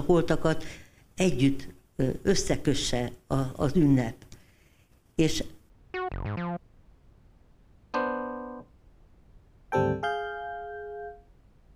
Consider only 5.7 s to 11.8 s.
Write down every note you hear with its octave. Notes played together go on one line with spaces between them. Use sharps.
F#4
F#1
G#2
F3
B3 D4 C5
G#1 D2 G3 C4 A4 G5
G#4 F5 G6